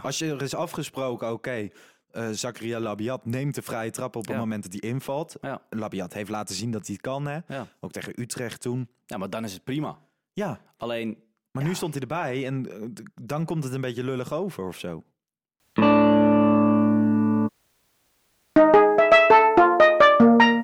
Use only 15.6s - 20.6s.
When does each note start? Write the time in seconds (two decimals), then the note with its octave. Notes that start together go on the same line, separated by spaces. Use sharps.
15.78 A2 D4
18.56 D#4
18.74 G#4
18.98 E5
19.12 E5
19.30 A4
19.57 F4
19.80 D#5
20.00 D5
20.20 A#3
20.40 A#5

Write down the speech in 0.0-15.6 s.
Als je er is afgesproken, oké, eh Zakaria Labiat neemt de vrije trap op het moment dat hij invalt. Ja. Labiat heeft laten zien dat hij het kan, hè? Ja. Ook tegen Utrecht toen. ja, maar dan is het prima. Ja, Alleen, maar nu stond hij erbij en eh, dan komt het een beetje lullig over of zo.